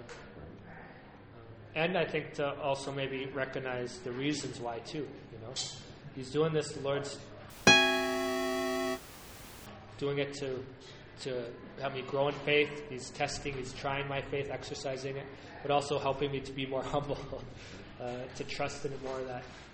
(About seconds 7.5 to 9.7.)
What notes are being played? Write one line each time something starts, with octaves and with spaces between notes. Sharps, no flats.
C4 F#4 E5 G#5